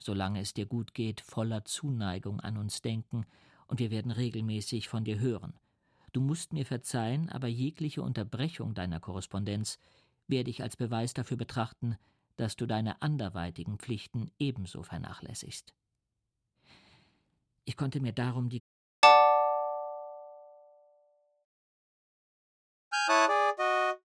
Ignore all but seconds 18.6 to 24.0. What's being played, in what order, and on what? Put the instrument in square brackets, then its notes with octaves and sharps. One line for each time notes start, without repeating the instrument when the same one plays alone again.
[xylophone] D5 F#5 A5 D6
[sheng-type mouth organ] G#5 F6 G6
E4 C#5 A5 D#6 F#6
G#4 D5
F#4 D#5